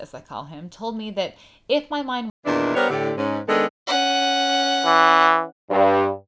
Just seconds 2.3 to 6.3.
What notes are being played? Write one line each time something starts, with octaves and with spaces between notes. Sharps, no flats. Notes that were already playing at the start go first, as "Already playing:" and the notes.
E2 A#2 D#3 E3 D4
G3 B3 D4 A#4 C5 C#5
A2 D3 G4
G#2 C#4
D#3 G#3 B3 D4 A4
C#4 F#5
E3
G2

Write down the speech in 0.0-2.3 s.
as I call him, told me that if my mind